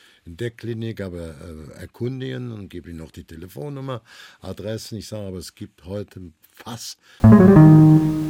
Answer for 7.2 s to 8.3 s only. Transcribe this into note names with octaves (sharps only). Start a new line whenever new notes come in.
A2
G#3
F#3
G3
D#3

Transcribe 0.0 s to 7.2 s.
in der Klinik aber äh, erkundigen und gebe Ihnen noch die Telefonnummer, Adressen. Ich sage aber, es gibt heute fast